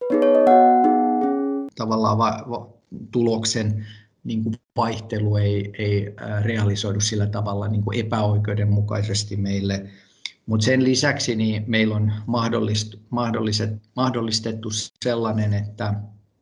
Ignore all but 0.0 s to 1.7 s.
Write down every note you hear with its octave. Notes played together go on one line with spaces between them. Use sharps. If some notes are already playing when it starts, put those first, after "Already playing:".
B4
B3 D#4 G#4 C#5
C#5
D#5
B3 F#4 F#5
B3 D#4 G#4
C#4 G#4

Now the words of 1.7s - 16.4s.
tavallaan va- va- tuloksen niin kuin vaihtelu ei, ei realisoidu sillä tavalla niin kuin epäoikeudenmukaisesti meille. Mutta sen lisäksi niin meillä on mahdollist, mahdollistettu sellainen, että,